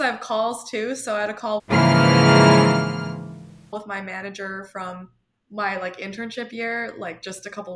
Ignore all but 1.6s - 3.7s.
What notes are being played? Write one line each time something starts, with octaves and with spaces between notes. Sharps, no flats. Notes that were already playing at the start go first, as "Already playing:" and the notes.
G#2 C#3 E3 F3 A#3 F6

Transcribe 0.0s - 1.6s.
i have calls too so i had a call